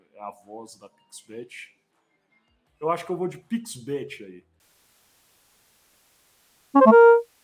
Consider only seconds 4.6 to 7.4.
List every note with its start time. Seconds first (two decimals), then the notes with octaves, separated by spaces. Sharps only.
6.75 C#4
6.81 C5
6.86 A3
6.92 A#4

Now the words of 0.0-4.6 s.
É a voz da Pixbet. Eu acho que eu vou de Pixbet aí